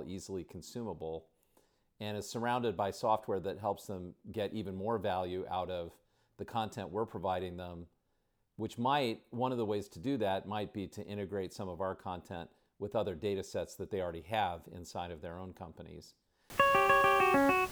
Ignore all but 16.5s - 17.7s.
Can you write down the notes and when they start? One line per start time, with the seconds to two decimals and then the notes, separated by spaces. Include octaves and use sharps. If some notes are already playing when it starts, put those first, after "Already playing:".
16.60 C#5
16.75 G4
16.89 C#5
17.04 G4
17.20 F#4
17.34 C#4
17.49 F#4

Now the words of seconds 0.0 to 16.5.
easily consumable and is surrounded by software that helps them get even more value out of the content we're providing them which might, one of the ways to do that might be to integrate some of our content with other data sets that they already have inside of their own companies.